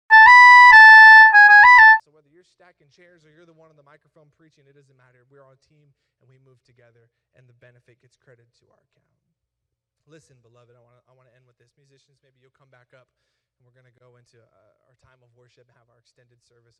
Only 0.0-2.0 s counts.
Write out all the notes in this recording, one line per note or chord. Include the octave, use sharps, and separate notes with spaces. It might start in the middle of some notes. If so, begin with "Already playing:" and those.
A5
B5
A5
G#5
G#5
B5
A5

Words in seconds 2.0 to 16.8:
So whether you're stacking chairs or you're the one on the microphone preaching, it doesn't matter. We're on a team and we move together, and the benefit gets credited to our account. Listen, beloved, I want to I want to end with this. Musicians, maybe you'll come back up, and we're going to go into uh, our time of worship, have our extended service